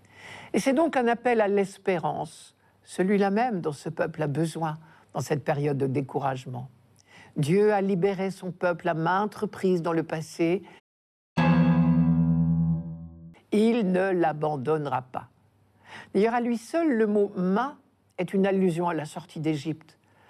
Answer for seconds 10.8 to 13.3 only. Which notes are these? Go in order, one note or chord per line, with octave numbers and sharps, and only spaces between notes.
E2 F3 B3 G#5 A5